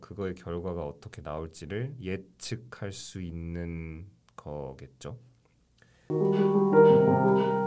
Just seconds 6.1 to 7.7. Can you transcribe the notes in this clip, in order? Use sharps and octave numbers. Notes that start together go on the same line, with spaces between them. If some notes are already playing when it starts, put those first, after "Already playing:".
Already playing: D#3 F#4
G3
G3
G3
D#3 A#4
C3
C3
G3
G3